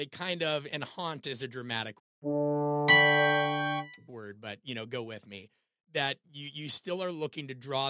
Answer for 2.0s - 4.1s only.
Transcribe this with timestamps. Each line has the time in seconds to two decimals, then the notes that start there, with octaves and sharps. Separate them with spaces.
2.24 D3 D4
2.88 G5 B5 C#6 G6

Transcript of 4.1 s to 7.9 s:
word, but you know, go with me that you you still are looking to draw